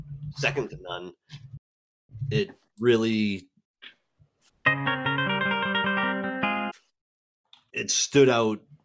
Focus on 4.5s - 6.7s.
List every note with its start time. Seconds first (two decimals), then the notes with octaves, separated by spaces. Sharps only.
4.66 C#3 C5 D#5
4.86 C4 A#4 C#5
5.05 C#3 A#4
5.18 C5
5.26 G3 A#4
5.41 G3 C5
5.51 A#4
5.62 G3 C5
5.75 A#4
5.84 G3 C5
5.97 G4 A#4
6.03 C4
6.24 C4
6.43 G#3 F4 G#4